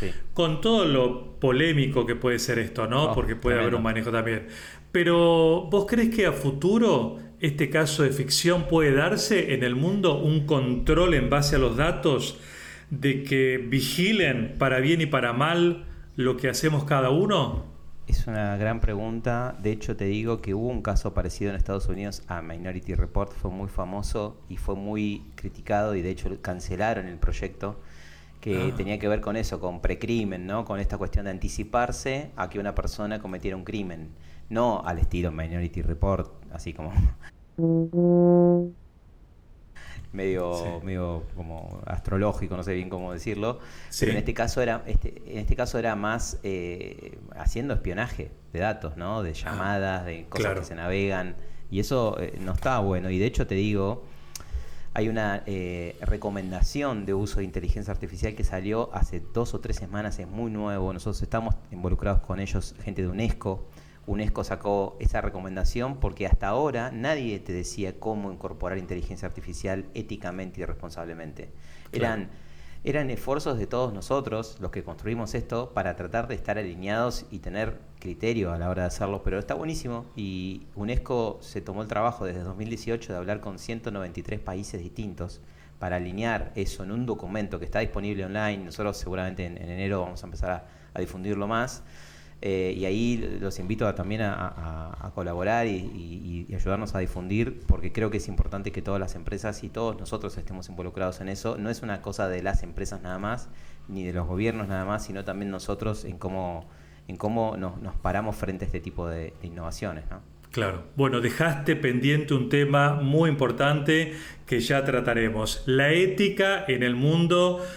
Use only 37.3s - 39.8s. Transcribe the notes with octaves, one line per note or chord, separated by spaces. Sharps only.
E3
F3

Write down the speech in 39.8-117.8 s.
medio, medio como astrológico, no sé bien cómo decirlo, pero en este caso era, este, en este caso era más eh, haciendo espionaje de datos, ¿no? De ah, llamadas, de cosas que se navegan, y eso eh, no está bueno, y de hecho te digo, hay una eh, recomendación de uso de inteligencia artificial que salió hace dos o tres semanas, es muy nuevo, nosotros estamos involucrados con ellos, gente de UNESCO, UNESCO sacó esa recomendación porque hasta ahora nadie te decía cómo incorporar inteligencia artificial éticamente y responsablemente. Eran, eran esfuerzos de todos nosotros, los que construimos esto, para tratar de estar alineados y tener criterio a la hora de hacerlo, pero está buenísimo y UNESCO se tomó el trabajo desde 2018 de hablar con 193 países distintos para alinear eso en un documento que está disponible online. Nosotros seguramente en, enero vamos a empezar a difundirlo más. Eh, y ahí los invito también a, colaborar y, ayudarnos a difundir, porque creo que es importante que todas las empresas y todos nosotros estemos involucrados en eso. No es una cosa de las empresas nada más, ni de los gobiernos nada más, sino también nosotros en cómo, en cómo nos, paramos frente a este tipo de, de innovaciones. ¿no? Claro. Bueno, dejaste pendiente un tema muy importante que ya trataremos. La ética en el mundo